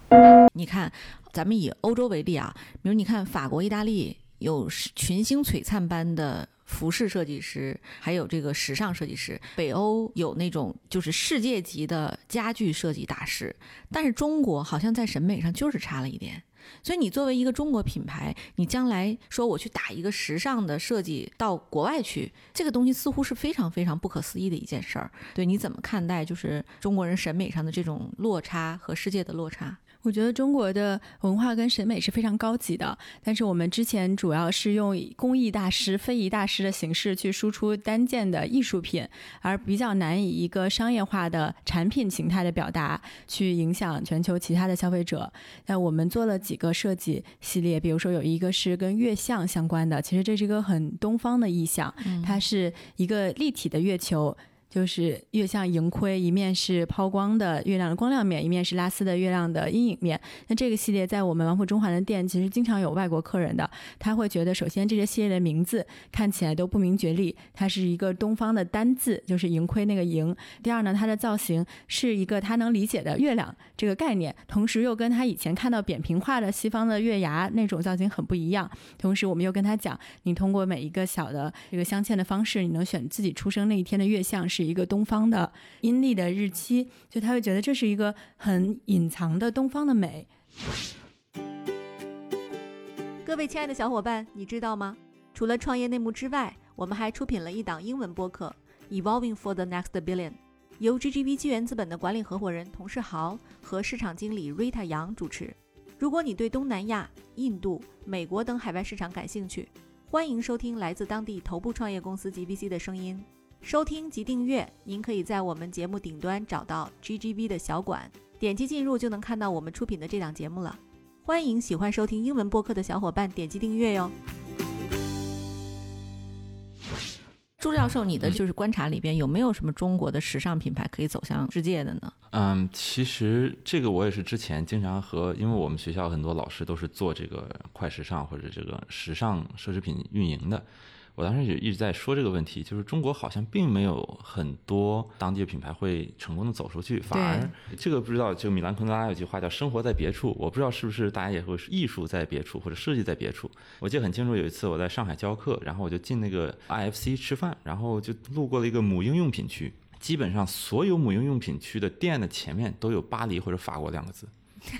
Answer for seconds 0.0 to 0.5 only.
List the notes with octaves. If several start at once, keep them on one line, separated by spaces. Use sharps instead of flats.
B3 F5